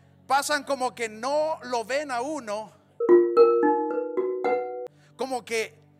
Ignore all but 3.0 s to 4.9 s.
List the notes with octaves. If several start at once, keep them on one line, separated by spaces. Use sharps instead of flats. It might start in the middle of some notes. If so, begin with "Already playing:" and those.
Already playing: A#4
F4
A#4
D#4
B4
F#4
B4 F#5